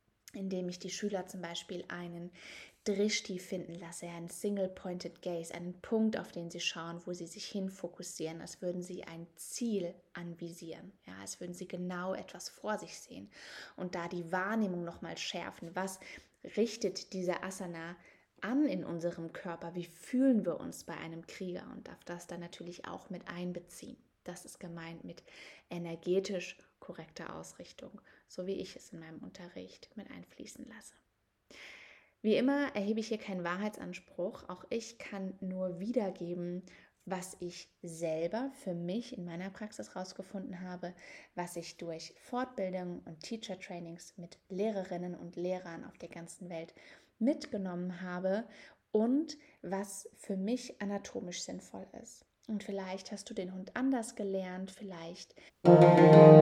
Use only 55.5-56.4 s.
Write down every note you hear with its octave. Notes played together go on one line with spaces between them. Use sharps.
D#3 F3
F3
D#3 F3
G#3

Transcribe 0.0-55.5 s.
indem ich die Schüler zum Beispiel einen Drishti finden lasse, einen Single-Pointed Gaze, einen Punkt, auf den sie schauen, wo sie sich hinfokussieren, als würden sie ein Ziel anvisieren, ja, als würden sie genau etwas vor sich sehen und da die Wahrnehmung nochmal schärfen. Was richtet diese Asana an in unserem Körper? Wie fühlen wir uns bei einem Krieger und darf das dann natürlich auch mit einbeziehen? Das ist gemeint mit energetisch korrekter Ausrichtung, so wie ich es in meinem Unterricht mit einfließen lasse. Wie immer erhebe ich hier keinen Wahrheitsanspruch. Auch ich kann nur wiedergeben, was ich selber für mich in meiner Praxis herausgefunden habe, was ich durch Fortbildungen und Teacher Trainings mit Lehrerinnen und Lehrern auf der ganzen Welt mitgenommen habe und was für mich anatomisch sinnvoll ist. Und vielleicht hast du den Hund anders gelernt, vielleicht